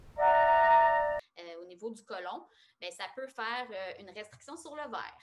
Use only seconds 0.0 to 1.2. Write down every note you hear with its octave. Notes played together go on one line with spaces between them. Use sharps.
D5 E5 F#5 A#5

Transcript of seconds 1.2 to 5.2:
euh, au niveau du côlon, bien, ça peut faire euh, une restriction sur le verre.